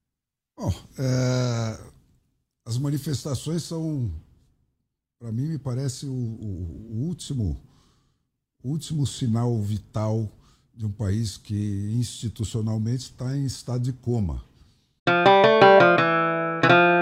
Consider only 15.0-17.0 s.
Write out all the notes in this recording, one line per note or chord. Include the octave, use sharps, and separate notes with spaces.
F3
G3
A3
G3
F3
E3
E3
F3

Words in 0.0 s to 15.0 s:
Bom, é, as manifestações são, para mim, me parece o, o, o último último sinal vital de um país que institucionalmente está em estado de coma.